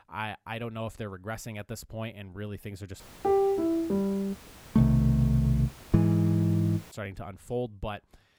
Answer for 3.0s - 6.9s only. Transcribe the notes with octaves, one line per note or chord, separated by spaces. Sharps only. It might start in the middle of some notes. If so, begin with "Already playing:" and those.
G4
E4
G3
B1 C3 D#3 A3
G#2 E3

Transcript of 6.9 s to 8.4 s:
starting to unfold, but